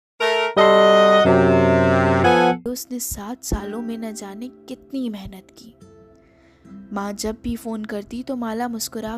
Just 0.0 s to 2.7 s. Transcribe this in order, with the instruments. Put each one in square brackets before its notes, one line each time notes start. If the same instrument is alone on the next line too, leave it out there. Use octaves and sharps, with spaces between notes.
[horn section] A3 A#4
[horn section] C3 F#4 D#5 [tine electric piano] G3 A4 C6
[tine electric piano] F#2 F#3 [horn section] C3
[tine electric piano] F3 B3 [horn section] A4 F#5 G#5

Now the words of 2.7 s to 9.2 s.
उसने सात सालों में न जाने कितनी मेहनत की। माँ जब भी फ़ोन करती तो माला मुस्कुरा